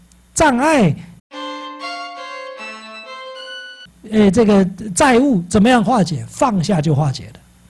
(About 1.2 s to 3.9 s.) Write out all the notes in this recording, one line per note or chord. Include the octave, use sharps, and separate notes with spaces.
D4 C5
F5 C#6
C5 C#5
A3 E6
C5
F#6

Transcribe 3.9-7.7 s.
呃，这个债务怎么样化解？放下就化解了。